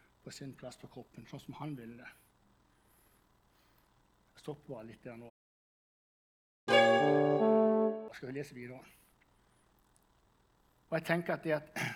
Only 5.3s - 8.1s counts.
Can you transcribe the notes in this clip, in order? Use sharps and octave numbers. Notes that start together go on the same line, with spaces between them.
A#2 G4 B4 C#5
D3
A3